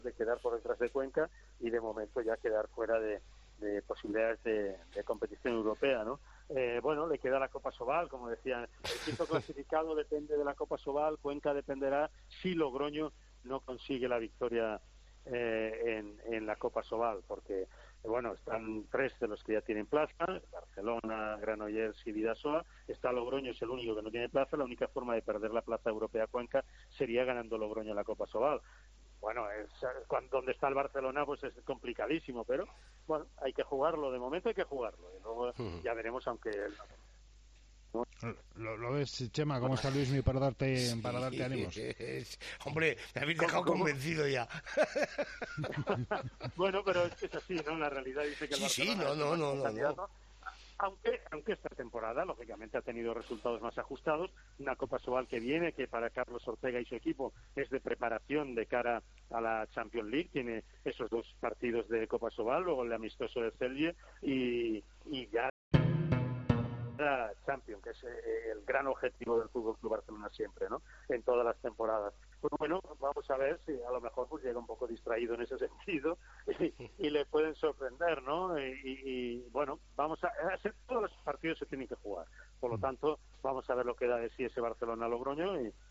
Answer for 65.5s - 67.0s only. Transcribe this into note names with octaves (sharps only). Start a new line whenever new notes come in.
B2 D#3 F3
B2
A#2